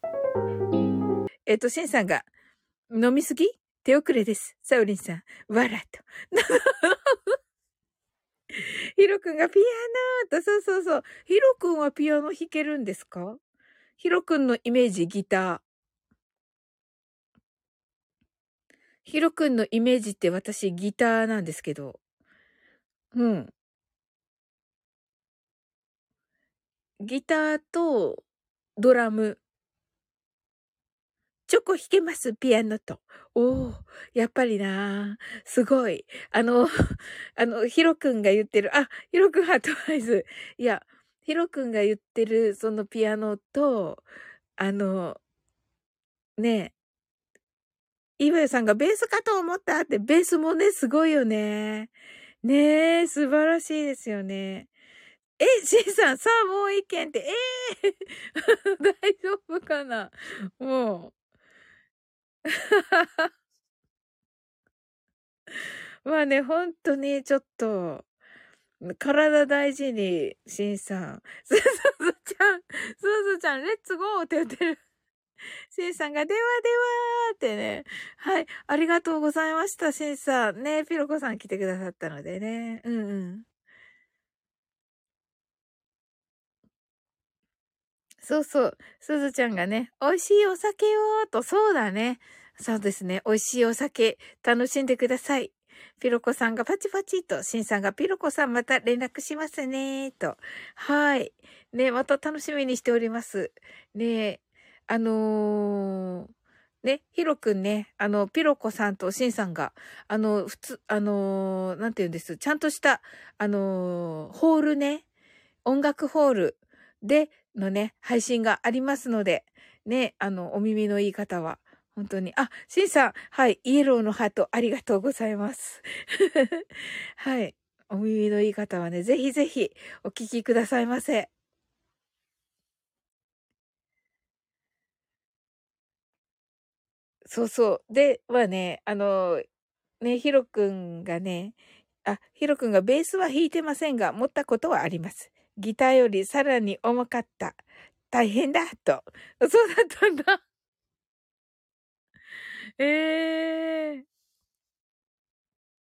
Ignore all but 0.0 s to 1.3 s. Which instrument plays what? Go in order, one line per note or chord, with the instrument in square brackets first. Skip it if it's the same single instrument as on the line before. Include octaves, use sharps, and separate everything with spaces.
[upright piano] E5
C#5
C5
[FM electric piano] G#2 [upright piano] G4 A#4
[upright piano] G4
[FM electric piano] G3 C4 E4 [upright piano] G#4
[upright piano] G#4
G4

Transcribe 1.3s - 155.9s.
えっ、と、シンさんが、飲みすぎ？手遅れです。サウリンさん、わらと。ヒロくんがピアノと、そうそうそう。ヒロくんはピアノ弾けるんですか？ヒロくんのイメージギター。ヒロくんのイメージって私ギターなんですけど。うん。ギターとドラム。チョコ弾けますピアノと。おー、やっぱりなすごい。あの、あの、ヒロくんが言ってる、あ、ヒロくんハートアイズ。いや、ヒロくんが言ってる、そのピアノと、あの、ねえ、イワヨさんがベースかと思ったって、ベースもね、すごいよね。ねえ、素晴らしいですよね。え、シンさん、さあもう一件って、ええー、大丈夫かなもう。まあね、ほんとに、ちょっと、体大事に、シンさん。すずちゃん、すずちゃん、レッツゴーって言ってる。シンさんが、ではではーってね。はい。ありがとうございました、シンさん。ね、ピロコさん来てくださったのでね。うんうん。そうそう。すずちゃんがね、美味しいお酒よーと、そうだね。そうですね。美味しいお酒、楽しんでください。ピロコさんがパチパチと、シンさんがピロコさんまた連絡しますねと。はい。ね、また楽しみにしております。ね、あのー、ね、ヒロくんね、あの、ピロコさんとシンさんが、あの、普通、あのー、なんて言うんです。ちゃんとした、あのー、ホールね、音楽ホールでのね、配信がありますので、ね、あの、お耳のいい方は、本当に。あ、シンさん、はい、イエローのハートありがとうございます。はい。お耳のいい方はね、ぜひぜひお聞きくださいませ。そうそう。で、はね、あの、ね、ヒロくんがね、あ、ヒロくんがベースは弾いてませんが、持ったことはあります。ギターよりさらに重かった。大変だ、と。そうだったんだ。え えー。